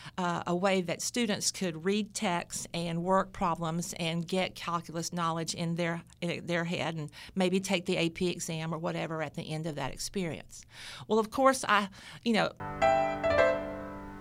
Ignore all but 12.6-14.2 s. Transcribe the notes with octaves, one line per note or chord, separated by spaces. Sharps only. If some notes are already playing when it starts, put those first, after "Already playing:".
Already playing: G2 D3
E5 G5
E5
D5
C5 E5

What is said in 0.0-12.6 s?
uh, a way that students could read text and work problems and get calculus knowledge in their in their head and maybe take the AP exam or whatever at the end of that experience. Well, of course, I you know